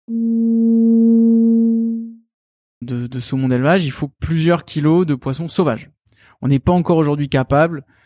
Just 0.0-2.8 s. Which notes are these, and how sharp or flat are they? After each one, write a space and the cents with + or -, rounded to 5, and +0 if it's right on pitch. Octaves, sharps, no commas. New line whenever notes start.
A#3 -35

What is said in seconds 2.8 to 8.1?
de, de saumon d'élevage, il faut plusieurs kilos de poisson sauvage. On n'est pas encore aujourd'hui capable